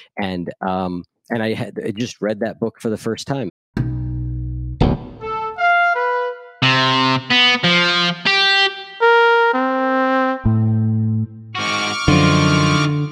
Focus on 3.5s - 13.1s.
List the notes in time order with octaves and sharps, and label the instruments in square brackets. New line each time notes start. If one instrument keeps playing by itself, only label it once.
[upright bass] B1
[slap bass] D1 B1 E2
[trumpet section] A4
F5
B4
[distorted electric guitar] C3
B3
F3
G4
[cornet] A#4
C4
[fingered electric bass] A2
[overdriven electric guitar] G#2 F#4 [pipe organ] C#6 D6 F6
[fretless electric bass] F#2 F3 [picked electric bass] D3 [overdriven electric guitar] D#3 F4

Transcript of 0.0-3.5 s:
And, um, and I had I just read that book for the first time.